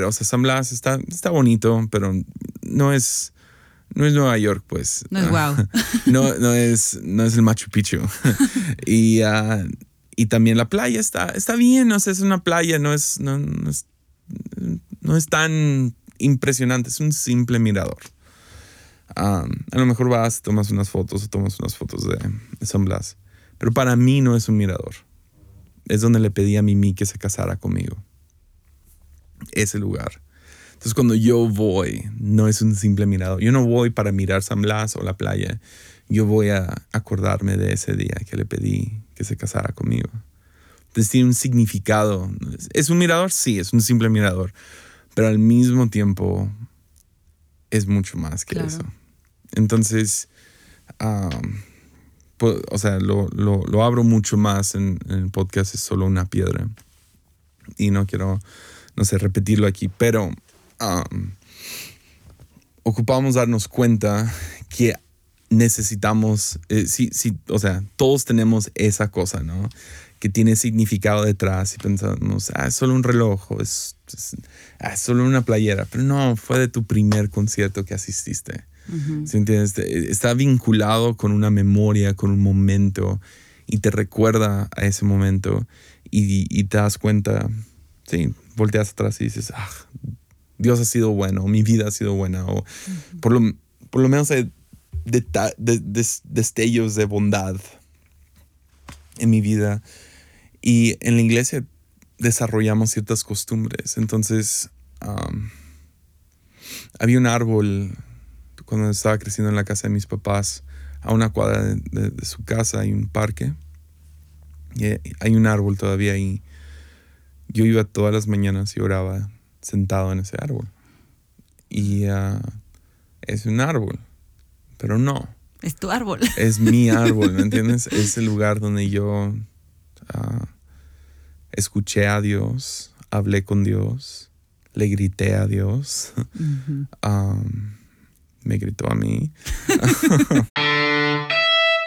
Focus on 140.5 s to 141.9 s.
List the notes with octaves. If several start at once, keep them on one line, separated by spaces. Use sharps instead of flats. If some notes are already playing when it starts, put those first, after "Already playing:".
D3
E5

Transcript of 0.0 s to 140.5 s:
O sea, San Blas está, está bonito, pero no es no es Nueva York, pues. No es wow. no, no, es, no es el Machu Picchu. y, ah, y también la playa está, está bien, o sea, es una playa, no es, no, es, no es tan impresionante, es un simple mirador. a lo mejor vas, tomas unas fotos o tomas unas fotos de, de San Blas. Pero para mí no es un mirador. Es donde le pedí a Mimi que se casara conmigo. Ese lugar. Entonces cuando yo voy, no es un simple mirado. Yo no voy para mirar San Blas o la playa. Yo voy a acordarme de ese día que le pedí que se casara conmigo. Entonces tiene un significado. ¿Es un mirador? Sí, es un simple mirador. Pero al mismo tiempo es mucho más que eso. Entonces, o sea, lo, lo, abro mucho más en, el podcast, es solo una piedra. Y no quiero, no sé, repetirlo aquí, pero um, ocupamos darnos cuenta que necesitamos, eh, sí, sí, o sea, todos tenemos esa cosa, ¿no? Que tiene significado detrás y pensamos, ah, es solo un reloj, es, ah, es, solo una playera, pero no, fue de tu primer concierto que asististe. entiendes? Está vinculado con una memoria, con un momento y te recuerda a ese momento y, y te das cuenta, sí, volteas atrás y dices, ah, Dios ha sido bueno, mi vida ha sido buena, o por, lo, por lo menos hay destellos de bondad en mi vida. Y en la iglesia desarrollamos ciertas costumbres. Entonces, había un árbol cuando estaba creciendo en la casa de mis papás, a una cuadra de, su casa hay un parque. Y hay un árbol todavía y yo iba todas las mañanas y oraba sentado en ese árbol. Y ah, es un árbol, pero no. Es tu árbol. Es mi árbol, ¿me entiendes? es el lugar donde yo ah, escuché a Dios, hablé con Dios, le grité a Dios, me gritó a mí.